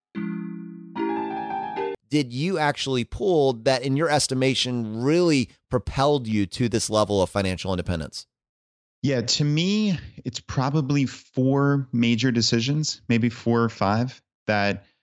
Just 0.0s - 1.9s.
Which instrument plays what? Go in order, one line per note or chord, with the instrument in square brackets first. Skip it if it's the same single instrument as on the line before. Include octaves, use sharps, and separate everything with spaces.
[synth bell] F3 G#3 C#4 E4
[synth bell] A3 C#4 E4 G4 [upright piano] A#5
[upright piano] G#5
A5
G5
G#5
G5
G#5
[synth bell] D4 G4 A#4 [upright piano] A5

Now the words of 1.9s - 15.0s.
did you actually pull that, in your estimation, really propelled you to this level of financial independence? Yeah, to me, it's probably four major decisions, maybe four or five, that